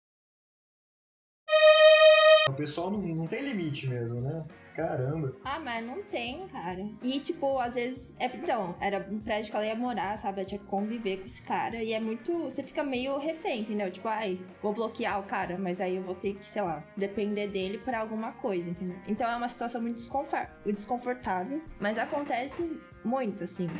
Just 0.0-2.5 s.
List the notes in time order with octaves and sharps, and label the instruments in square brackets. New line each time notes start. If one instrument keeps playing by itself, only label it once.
[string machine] D#5